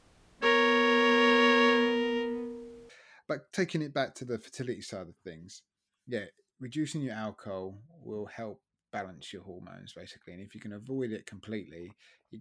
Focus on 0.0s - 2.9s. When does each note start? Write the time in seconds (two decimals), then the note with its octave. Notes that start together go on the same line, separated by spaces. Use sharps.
0.43 B3 A#4 C#5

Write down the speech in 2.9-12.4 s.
But taking it back to the fertility side of things, yeah, reducing your alcohol will help balance your hormones basically. And if you can avoid it completely, it